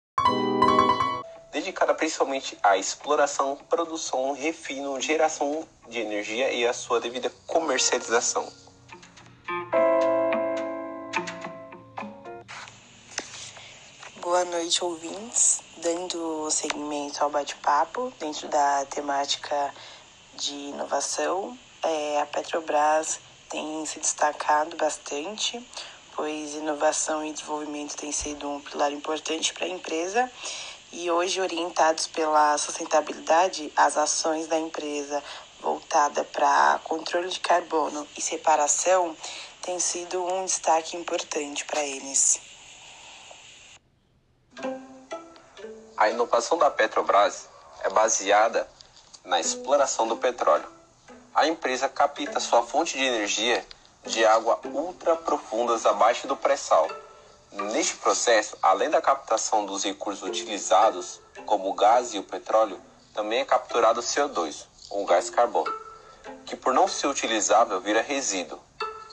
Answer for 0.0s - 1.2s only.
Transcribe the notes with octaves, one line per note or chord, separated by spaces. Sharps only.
C#6
B2 G#3 B3 D#4 G4 B5
B5
C#6
C#6
B5
C#6